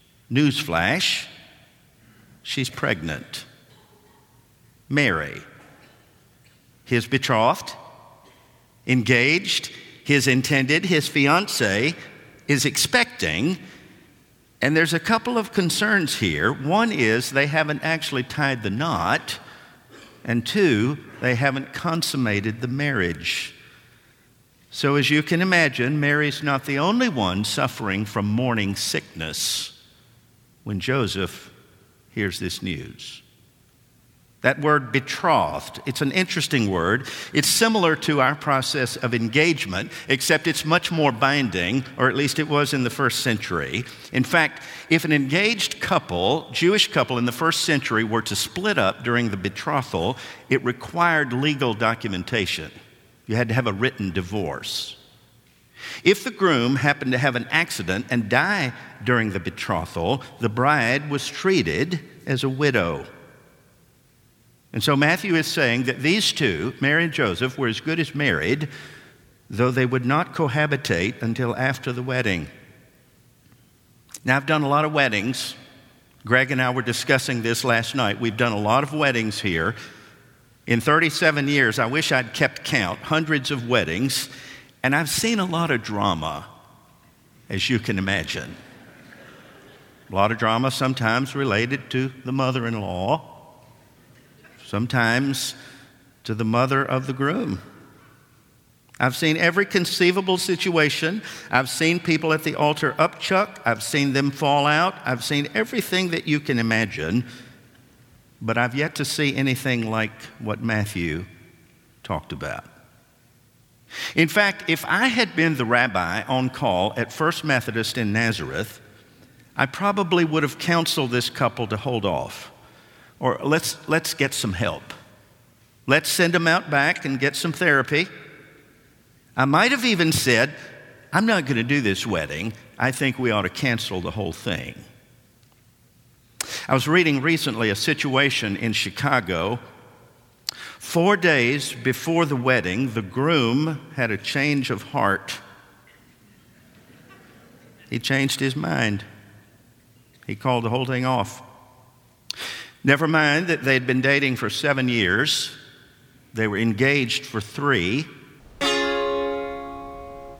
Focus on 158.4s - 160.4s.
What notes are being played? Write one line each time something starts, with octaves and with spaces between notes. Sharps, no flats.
C#4 F4 G#4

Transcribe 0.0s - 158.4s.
Newsflash she's pregnant. Mary, his betrothed, engaged, his intended, his fiance, is expecting. And there's a couple of concerns here. One is they haven't actually tied the knot, and two, they haven't consummated the marriage. So, as you can imagine, Mary's not the only one suffering from morning sickness when Joseph hears this news. That word betrothed, it's an interesting word. It's similar to our process of engagement, except it's much more binding, or at least it was in the first century. In fact, if an engaged couple, Jewish couple in the first century, were to split up during the betrothal, it required legal documentation. You had to have a written divorce. If the groom happened to have an accident and die during the betrothal, the bride was treated as a widow. And so Matthew is saying that these two, Mary and Joseph, were as good as married, though they would not cohabitate until after the wedding. Now, I've done a lot of weddings. Greg and I were discussing this last night. We've done a lot of weddings here. In 37 years, I wish I'd kept count, hundreds of weddings, and I've seen a lot of drama, as you can imagine. A lot of drama, sometimes related to the mother in law, sometimes to the mother of the groom. I've seen every conceivable situation. I've seen people at the altar upchuck. I've seen them fall out. I've seen everything that you can imagine. But I've yet to see anything like what Matthew talked about. In fact, if I had been the rabbi on call at First Methodist in Nazareth, I probably would have counseled this couple to hold off or let's, let's get some help. Let's send them out back and get some therapy. I might have even said, I'm not going to do this wedding. I think we ought to cancel the whole thing. I was reading recently a situation in Chicago. Four days before the wedding, the groom had a change of heart. He changed his mind. He called the whole thing off. Never mind that they'd been dating for seven years, they were engaged for three.